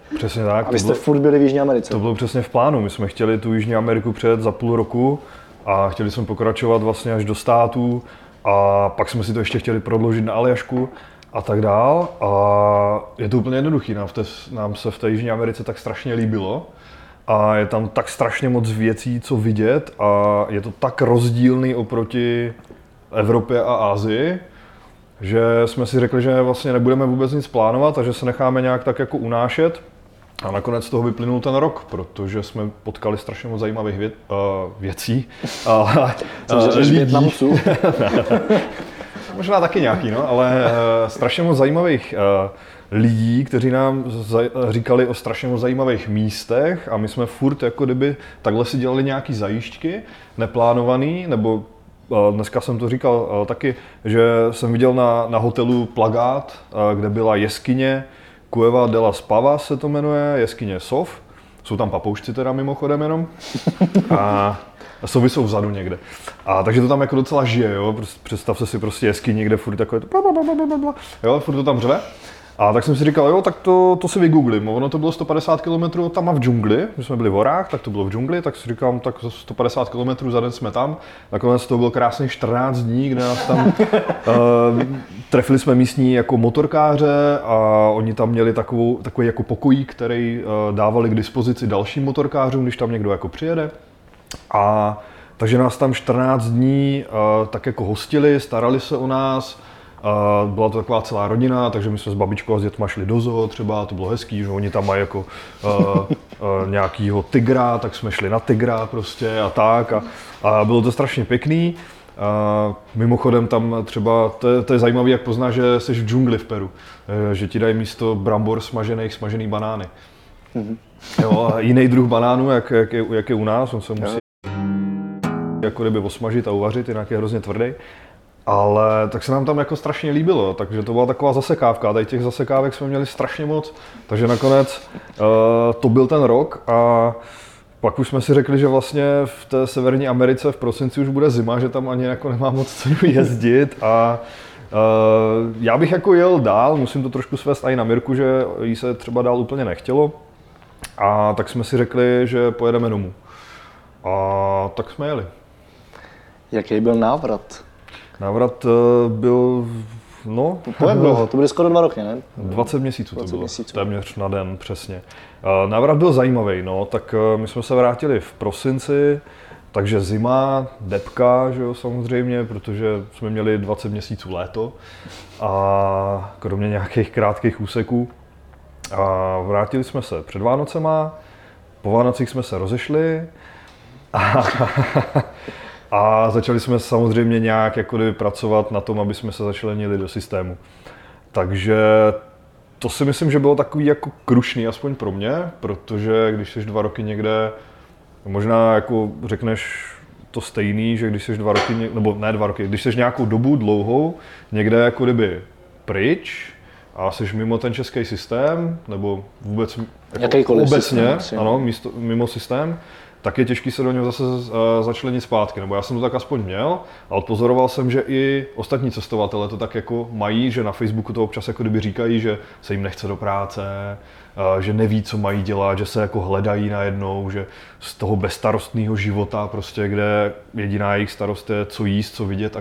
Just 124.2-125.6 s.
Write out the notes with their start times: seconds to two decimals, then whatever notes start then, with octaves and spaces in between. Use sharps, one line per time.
124.44 G2 D#3
125.23 E2 A2 G#3